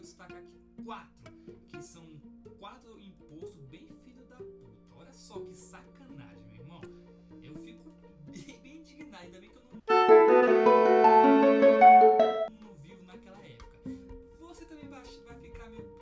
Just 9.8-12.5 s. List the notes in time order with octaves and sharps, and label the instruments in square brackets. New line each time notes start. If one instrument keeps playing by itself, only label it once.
[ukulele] F#4 [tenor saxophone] A4
[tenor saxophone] E4 [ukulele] A4
[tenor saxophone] B3 [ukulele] F#4
[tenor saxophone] B3
[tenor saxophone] A3 [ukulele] F#4
[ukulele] B4
F#4
A5
C#4
C#5
C#5
F#5
A4
E5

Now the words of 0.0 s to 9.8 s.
destacar aqui quatro, que são quatro impostos bem filho da puta. Olha só que sacanagem, meu irmão. Eu fico bem, bem indignado, ainda bem que eu não,